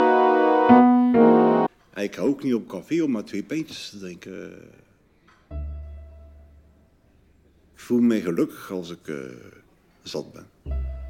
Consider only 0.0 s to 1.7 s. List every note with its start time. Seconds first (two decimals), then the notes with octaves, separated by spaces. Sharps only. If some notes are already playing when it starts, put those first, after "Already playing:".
Already playing: A#3 D#4 F#4 B4
0.69 B3
1.14 E3 G#3 A#3 C4 D#4 F#4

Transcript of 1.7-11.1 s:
En ik ga ook niet op café om maar twee pintjes te drinken. Ik voel me gelukkig als ik uh, zat ben.